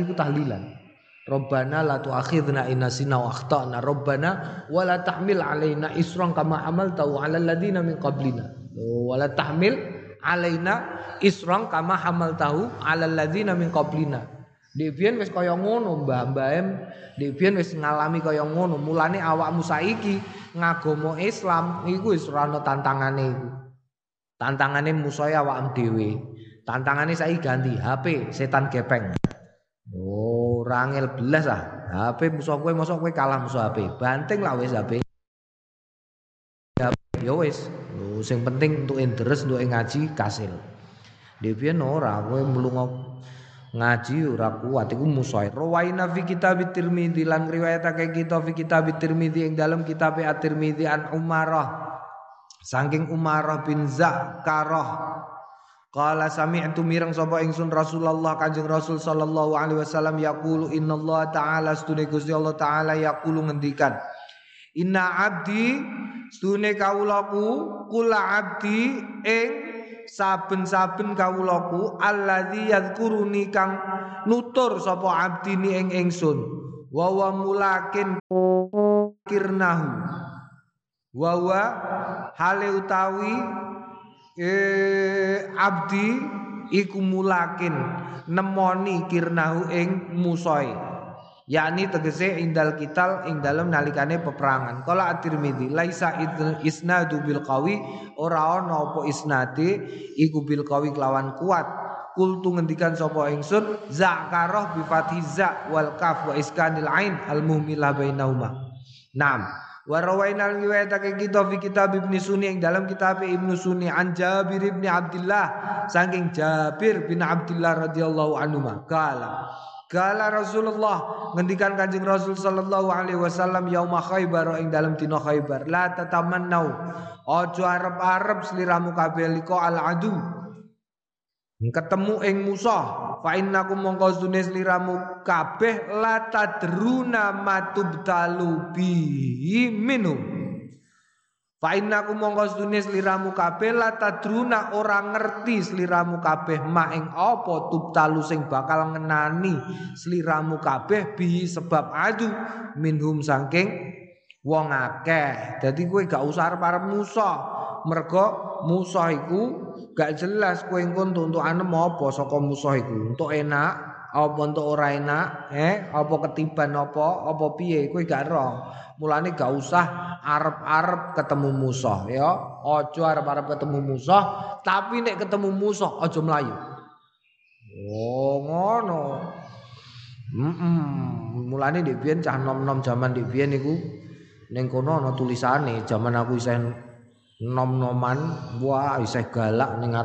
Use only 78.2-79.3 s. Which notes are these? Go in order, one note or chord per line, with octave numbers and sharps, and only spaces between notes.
F#3
G#3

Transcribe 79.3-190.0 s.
kirnahu wa wa hale utawi eh abdi iku mulakin nemoni kirnahu ing musoi yakni tegese indal kital ing dalem nalikane peperangan. Kala at-Tirmidzi laisa isnadu bil qawi. Ora ana apa isnade iku bil qawi kelawan kuat. Kultu ngendikan sapa ingsun zakarah bi fathiza wal kaf wa iskanil ain al muhmilah bainahuma. Naam Wa rawainal riwayatake kita fi kitab Ibnu Sunni yang dalam kitab Ibnu Sunni an Jabir bin Abdullah saking Jabir bin Abdullah radhiyallahu anhu kala Kala Rasulullah ngendikan Kanjeng Rasul sallallahu alaihi wasallam yauma Khaibar ing dalam dina Khaibar la tatamannau aja arep-arep sliramu kabeh liko al adu ketemu ing musuh fa innakum mongko sunes liramu kabeh la tadruna matubtalu bihi minum. Fa innakum mongko sunes liramu kabeh la tadruna ora ngerti sliramu kabeh mak ing apa tubtalu sing bakal ngenani sliramu kabeh bi sebab adu minhum saking wong akeh. Dadi kowe gak usah arep-arep musuh mergo musuh iku gak jelas kowe engko entuk-entukane apa saka musuh iku. Untuk enak apa untuk ora enak, eh apa ketiban apa, apa piye kowe gak ero. Mulane gak usah arep-arep ketemu musuh ya. Aja arep-arep ketemu musuh, tapi nek ketemu musuh aja mlayu. Oh, ngono. Mm Mulane ndek biyen cah nom-nom jaman ndek biyen niku ning kono ana tulisane jaman aku isih nom-noman wah isih galak ning